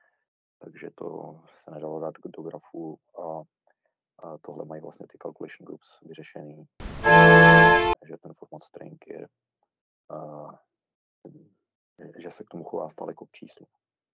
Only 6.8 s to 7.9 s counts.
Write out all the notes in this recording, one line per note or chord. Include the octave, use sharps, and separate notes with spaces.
E3 A3 F4 A4 D5 A5 G#6